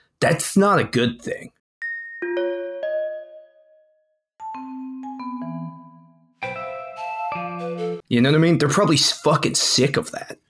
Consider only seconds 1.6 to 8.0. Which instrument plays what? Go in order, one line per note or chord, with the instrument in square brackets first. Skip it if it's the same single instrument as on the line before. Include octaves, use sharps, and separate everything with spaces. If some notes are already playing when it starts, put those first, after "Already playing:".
[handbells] A#6
F4
C#5
D#5
[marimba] A5
C4
G#5
B3
E3
[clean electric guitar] B1 B4 G5 [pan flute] C5
[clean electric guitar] E5 [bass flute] F5
[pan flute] A5
[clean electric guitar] F3 D5
[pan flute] B4
A4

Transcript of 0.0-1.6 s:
That's not a good thing.